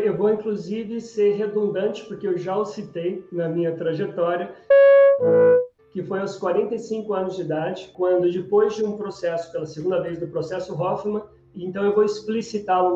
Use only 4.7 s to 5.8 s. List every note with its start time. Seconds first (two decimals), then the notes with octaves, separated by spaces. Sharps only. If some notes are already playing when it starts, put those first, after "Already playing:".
Already playing: C#5
5.21 A2 E3 B4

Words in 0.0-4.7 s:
Eu vou, inclusive, ser redundante, porque eu já o citei na minha trajetória,